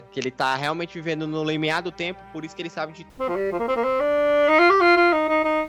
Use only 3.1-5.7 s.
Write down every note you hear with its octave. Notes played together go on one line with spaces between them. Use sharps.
C4
F3
G3
F3
A#3
C4
A#3
C4
D4
D#4
F4
G4
F4
F4
D#4
D#4
D#4